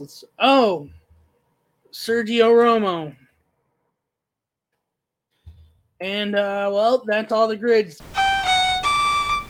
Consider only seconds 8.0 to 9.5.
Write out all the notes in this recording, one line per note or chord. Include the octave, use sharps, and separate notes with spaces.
G5
F#5
D6